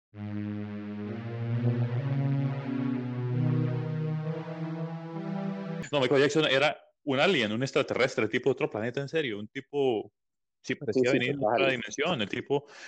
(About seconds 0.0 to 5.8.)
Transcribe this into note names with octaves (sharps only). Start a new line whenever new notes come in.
G#2
A#2
B2
C#3
B2
D#3
E3
E3
G3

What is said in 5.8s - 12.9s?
No, Michael Jackson era un alien, un extraterrestre, tipo de otro planeta, en serio, un tipo sí parecía venir de otra dimensión, el tipo,